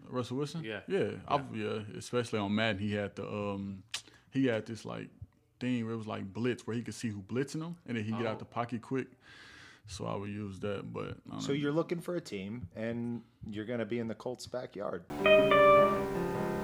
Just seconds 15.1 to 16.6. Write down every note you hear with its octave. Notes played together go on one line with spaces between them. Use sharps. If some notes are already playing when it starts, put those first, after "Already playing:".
Already playing: D2
G3
D#5
C#3
D5
G3
C#2
C#2
F3
C#2